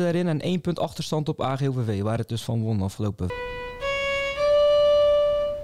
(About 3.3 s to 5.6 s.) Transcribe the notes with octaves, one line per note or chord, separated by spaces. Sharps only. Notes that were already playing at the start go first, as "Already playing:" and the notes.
Already playing: B4
C#5
D5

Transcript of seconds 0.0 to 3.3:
daarin en één punt achterstand op AGOVV, waar het dus van won afgelopen